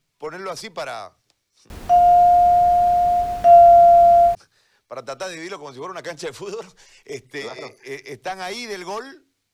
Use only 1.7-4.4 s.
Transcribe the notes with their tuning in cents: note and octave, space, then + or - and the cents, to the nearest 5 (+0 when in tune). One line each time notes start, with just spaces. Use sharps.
F5 +20
F5 -20